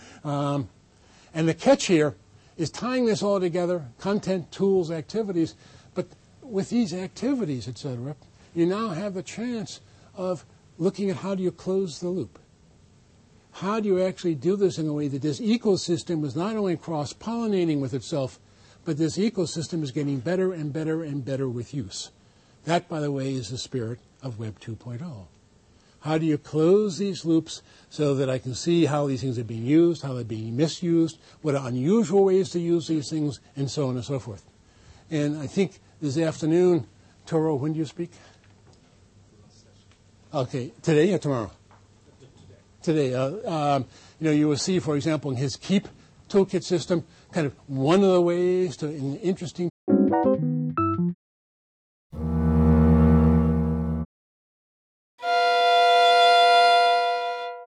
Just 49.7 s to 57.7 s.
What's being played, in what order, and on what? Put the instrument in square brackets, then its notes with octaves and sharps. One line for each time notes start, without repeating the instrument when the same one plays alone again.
[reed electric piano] G3 G#3 C4 C#4 D#4 F#4
E4 B4 D5 F#5 A#5
G#3 C4 G4 C5
D#3 B3
G2 E4 E6
F3
[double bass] D#2 E3
[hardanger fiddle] B4 F5